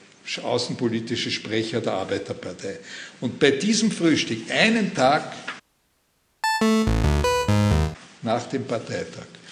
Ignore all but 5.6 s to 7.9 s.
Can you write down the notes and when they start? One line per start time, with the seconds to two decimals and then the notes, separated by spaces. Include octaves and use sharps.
6.44 A5
6.61 A3
6.87 A1
7.04 D2
7.24 B4
7.49 G#2
7.71 D#2